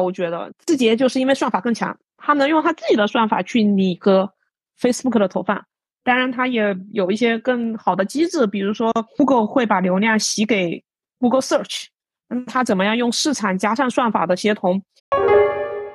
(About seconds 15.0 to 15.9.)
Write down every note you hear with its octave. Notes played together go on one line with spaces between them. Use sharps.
C#5
G4
A#4
G#4
D5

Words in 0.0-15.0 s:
我觉得字节就是因为算法更强，他能用他自己的算法去拟合 Facebook 的投放，当然他也有一些更好的机制，比如说 Google 会把流量洗给 Google Search，嗯，他怎么样用市场加上算法的协同？